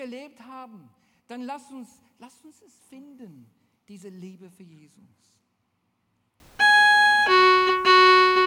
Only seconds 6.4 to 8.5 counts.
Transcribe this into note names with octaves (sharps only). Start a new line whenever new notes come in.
G#5
F#4
F#4